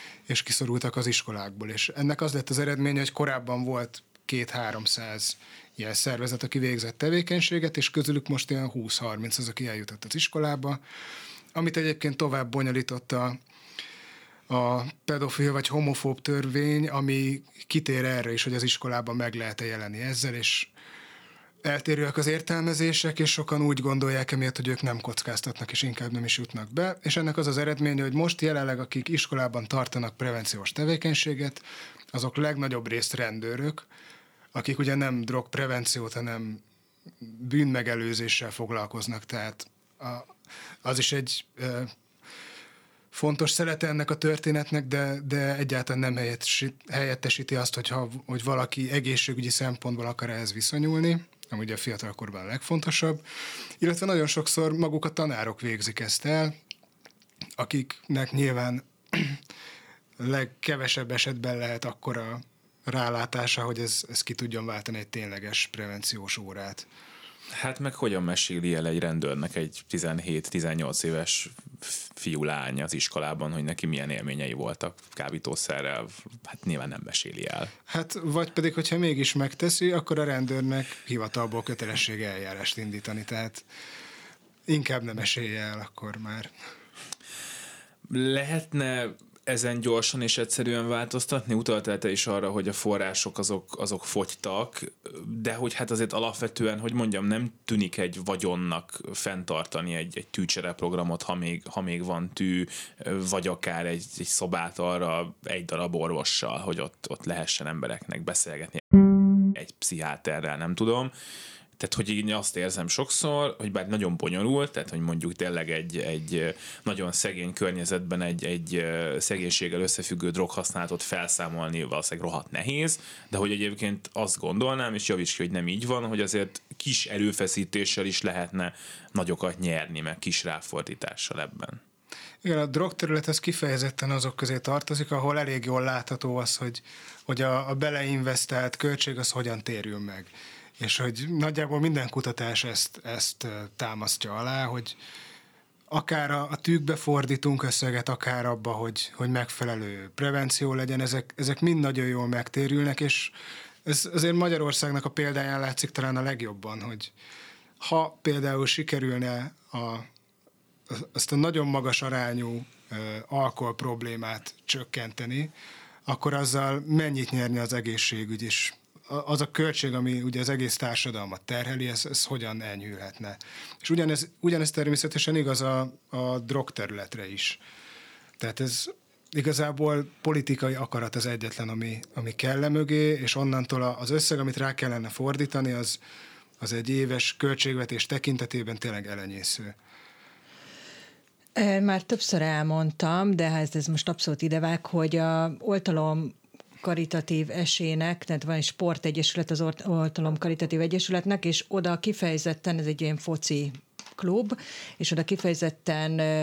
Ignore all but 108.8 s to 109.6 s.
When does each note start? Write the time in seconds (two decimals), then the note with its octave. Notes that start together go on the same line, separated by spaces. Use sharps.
108.93 G3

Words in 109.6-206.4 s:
egy pszichiáterrel, nem tudom tehát, hogy én azt érzem sokszor, hogy bár nagyon bonyolult, tehát, hogy mondjuk tényleg egy, egy nagyon szegény környezetben egy, egy szegénységgel összefüggő droghasználatot felszámolni valószínűleg rohadt nehéz, de hogy egyébként azt gondolnám, és javíts ki, hogy nem így van, hogy azért kis erőfeszítéssel is lehetne nagyokat nyerni, meg kis ráfordítással ebben. Igen, a drogterület ez kifejezetten azok közé tartozik, ahol elég jól látható az, hogy, hogy a, a beleinvestált költség az hogyan térjön meg és hogy nagyjából minden kutatás ezt, ezt támasztja alá, hogy akár a, a tűkbe fordítunk összeget, akár abba, hogy, hogy megfelelő prevenció legyen, ezek, ezek mind nagyon jól megtérülnek, és ez azért Magyarországnak a példáján látszik talán a legjobban, hogy ha például sikerülne a, azt a nagyon magas arányú alkohol problémát csökkenteni, akkor azzal mennyit nyerni az egészségügy is az a költség, ami ugye az egész társadalmat terheli, ez, ez hogyan elnyűlhetne. És ugyanez, ugyanez természetesen igaz a, a drog területre is. Tehát ez igazából politikai akarat az egyetlen, ami, ami kell mögé, és onnantól az összeg, amit rá kellene fordítani, az, az egy éves költségvetés tekintetében tényleg elenyésző. Már többször elmondtam, de hát ez most abszolút idevág, hogy a oltalom karitatív esének, tehát van egy sportegyesület az Oltalom Karitatív Egyesületnek, és oda kifejezetten, ez egy ilyen foci klub, és oda kifejezetten